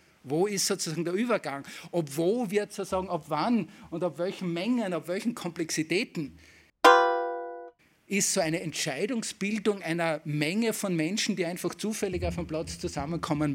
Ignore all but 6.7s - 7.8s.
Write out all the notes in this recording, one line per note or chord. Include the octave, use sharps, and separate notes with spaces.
F4 G4 B4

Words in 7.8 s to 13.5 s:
ist so eine Entscheidungsbildung einer Menge von Menschen, die einfach zufällig auf dem Platz zusammenkommen,